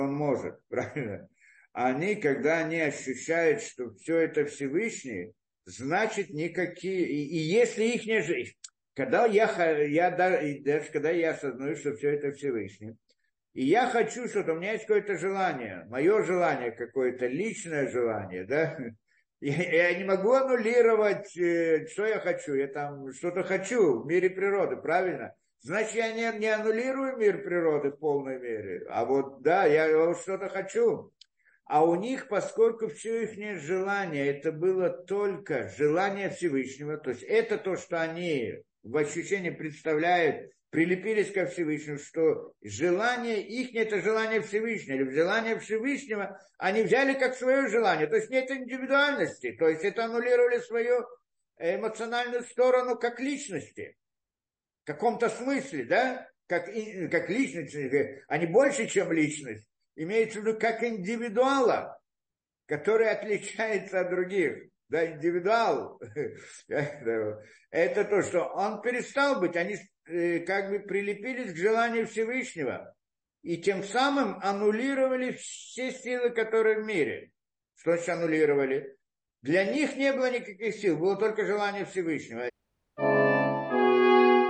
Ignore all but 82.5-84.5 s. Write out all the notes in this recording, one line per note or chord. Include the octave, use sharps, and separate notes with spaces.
C#3 G#3 C4 E4 D5 A5
B3 F#4 G#4